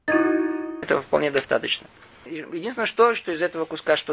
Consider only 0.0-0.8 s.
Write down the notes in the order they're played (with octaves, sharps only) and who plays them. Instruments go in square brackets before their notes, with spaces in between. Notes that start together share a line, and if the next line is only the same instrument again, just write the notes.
[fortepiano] D#4 F#4 [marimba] E4 G#6 A6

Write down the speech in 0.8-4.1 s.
этого вполне достаточно. Единственное, что, что из этого куска, что